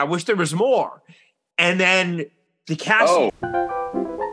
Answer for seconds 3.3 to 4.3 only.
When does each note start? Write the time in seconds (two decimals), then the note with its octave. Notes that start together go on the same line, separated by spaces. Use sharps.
3.42 C2 F2 A#2 F4 G5 F#6
3.53 F4 C5 F5 G5
3.69 B4 G5 D6
3.93 G3 C4 E4 F4 G4
4.05 E4 B4
4.18 G#4 C5 A5 A#5